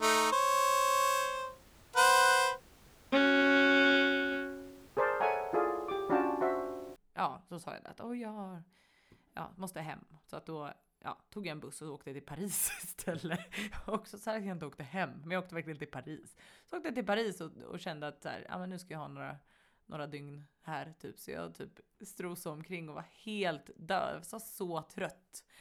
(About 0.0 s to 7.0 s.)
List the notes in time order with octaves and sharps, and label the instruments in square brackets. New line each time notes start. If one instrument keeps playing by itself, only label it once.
[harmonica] A3 D#4
C5 C#5
B4 C5 F#5
[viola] C#4 F#4
[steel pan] G#4 A#4 C5 D5 A5
A4 C#5 E5 F#5 G#5 A#5
E4 F4 G#4 A4 D5
G4 D6
C#4 D4 F4 F#4 G5 A5
F#4 C5 E5